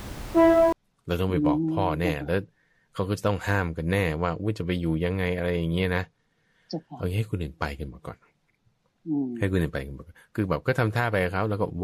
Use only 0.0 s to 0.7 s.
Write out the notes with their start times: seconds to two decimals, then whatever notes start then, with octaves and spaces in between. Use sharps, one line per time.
0.35 E4